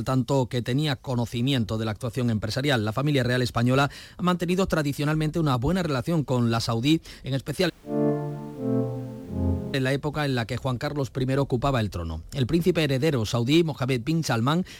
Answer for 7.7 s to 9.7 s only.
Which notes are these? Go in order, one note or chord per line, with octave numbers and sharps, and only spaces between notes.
D3 A3 D4 F4
B2 A3 C4
F2 C3 F3 G#3